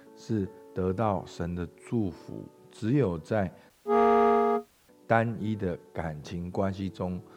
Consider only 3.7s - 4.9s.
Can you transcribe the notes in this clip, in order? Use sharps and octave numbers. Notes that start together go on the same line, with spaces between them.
A#3 G#4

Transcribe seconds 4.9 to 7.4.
单一的感情关系中，